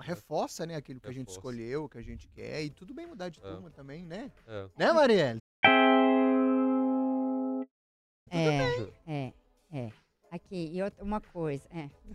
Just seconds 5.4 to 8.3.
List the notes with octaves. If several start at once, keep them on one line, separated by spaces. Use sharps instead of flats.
C4 G#4 E5 G5